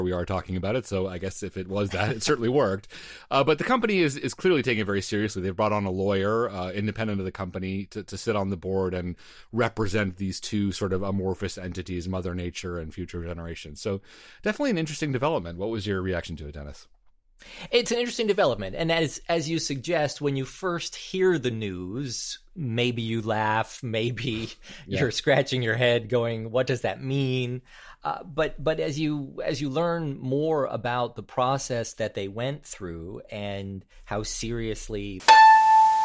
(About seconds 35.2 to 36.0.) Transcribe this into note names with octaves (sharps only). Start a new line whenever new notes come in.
A5